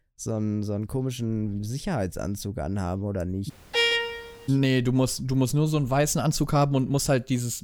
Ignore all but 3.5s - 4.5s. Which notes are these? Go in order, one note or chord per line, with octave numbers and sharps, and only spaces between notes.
A#4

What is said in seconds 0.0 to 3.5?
so einen, so einen komischen Sicherheitsanzug anhaben, oder nicht?